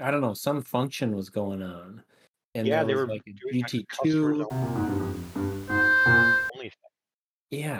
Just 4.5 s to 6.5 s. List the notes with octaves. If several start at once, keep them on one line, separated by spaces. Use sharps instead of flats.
C3
A#2
G#2
G2
F2
G2
G#2 C5
A#2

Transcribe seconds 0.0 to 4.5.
I don't know, some function was going on, and yeah, they were like a GT2